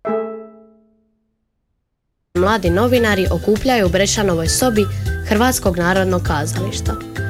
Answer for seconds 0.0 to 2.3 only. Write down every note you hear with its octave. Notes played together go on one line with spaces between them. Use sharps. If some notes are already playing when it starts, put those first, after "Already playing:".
A3 G#4 E5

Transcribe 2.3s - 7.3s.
mladi novinari okupljaju u Brešanovoj sobi Hrvatskog narodnog kazališta.